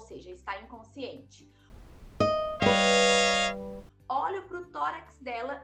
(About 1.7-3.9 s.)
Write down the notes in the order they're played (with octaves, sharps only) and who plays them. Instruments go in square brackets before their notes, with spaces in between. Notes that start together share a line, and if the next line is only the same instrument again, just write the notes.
[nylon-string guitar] D#5
[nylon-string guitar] G3 B4 [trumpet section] C#5 D#5 F5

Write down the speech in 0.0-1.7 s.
seja, está inconsciente.